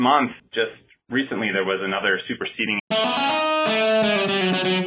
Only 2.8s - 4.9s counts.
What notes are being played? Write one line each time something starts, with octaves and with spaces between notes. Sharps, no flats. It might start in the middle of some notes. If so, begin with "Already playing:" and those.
A3
B3
C#4
D#4
A3
G#3
G3
G3
F#3
F#3
F#3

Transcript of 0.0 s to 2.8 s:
month, just recently, there was another superseding